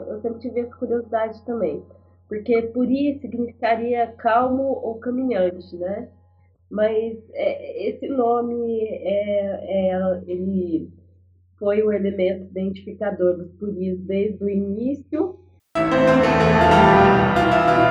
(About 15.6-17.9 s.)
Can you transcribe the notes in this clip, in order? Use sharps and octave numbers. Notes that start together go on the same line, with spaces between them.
A1 E4 E5
A1 C4 C5
E2 C4 C5
E2 A3 A4
E1 A3 A4
E2
F4
F1 G3 G4
B2
C2
C2
E3 F4
E3 E4
B2 F4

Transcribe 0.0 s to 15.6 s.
eu sempre tive essa curiosidade também. Porque Puri significaria calmo ou caminhante, né? Mas é, esse nome é, é, ele foi o elemento identificador dos puris desde o início.